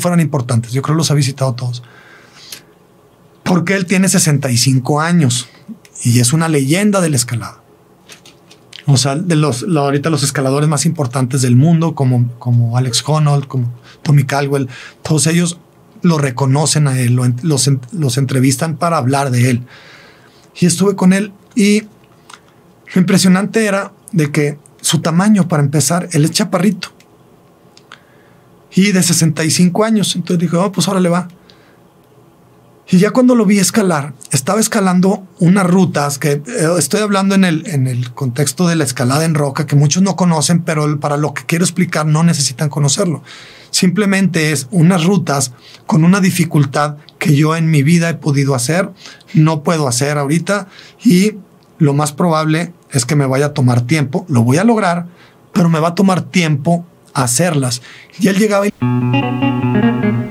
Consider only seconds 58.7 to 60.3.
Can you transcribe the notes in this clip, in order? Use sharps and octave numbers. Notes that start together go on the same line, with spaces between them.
B2
B2
C#4
B2 B3
B2 C#4
B2
G#3
B2 A#3
A#2 G#3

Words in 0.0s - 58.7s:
fueran importantes. Yo creo que los ha visitado todos. Porque él tiene 65 años y es una leyenda de la escalada. O sea, de los, ahorita los escaladores más importantes del mundo, como, como Alex Honnold, como Tommy Caldwell, todos ellos lo reconocen a él, los, los entrevistan para hablar de él. Y estuve con él y lo impresionante era de que su tamaño, para empezar, él es chaparrito. Y de 65 años. Entonces dije, oh, pues ahora le va. Y ya cuando lo vi escalar, estaba escalando unas rutas que eh, estoy hablando en el, en el contexto de la escalada en roca, que muchos no conocen, pero para lo que quiero explicar no necesitan conocerlo. Simplemente es unas rutas con una dificultad que yo en mi vida he podido hacer, no puedo hacer ahorita y lo más probable es que me vaya a tomar tiempo. Lo voy a lograr, pero me va a tomar tiempo hacerlas. Y él llegaba y